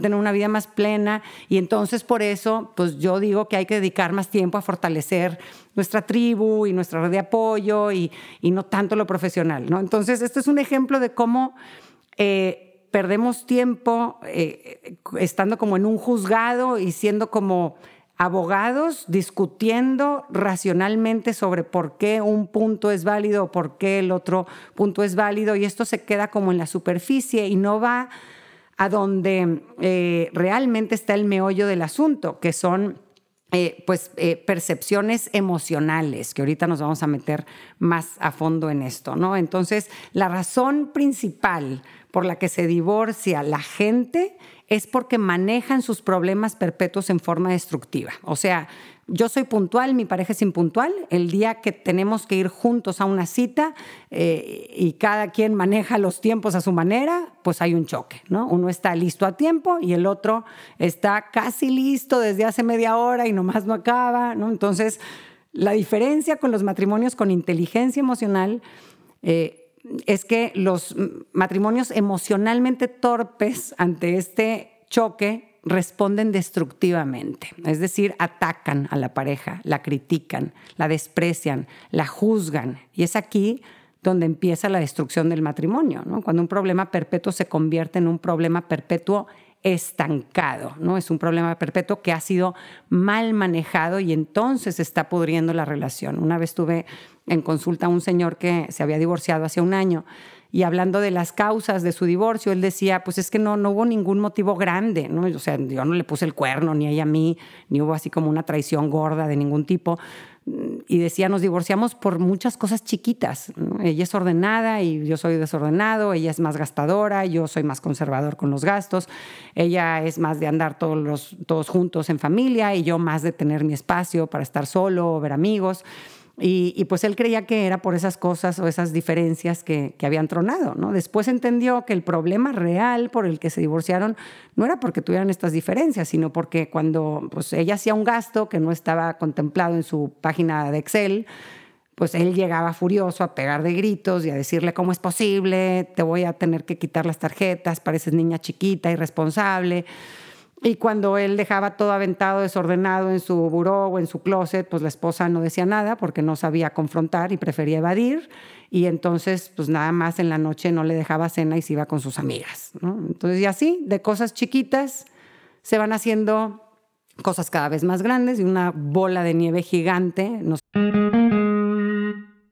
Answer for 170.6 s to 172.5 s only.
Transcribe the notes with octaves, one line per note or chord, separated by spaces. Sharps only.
G#3
G#3
A#3
G#3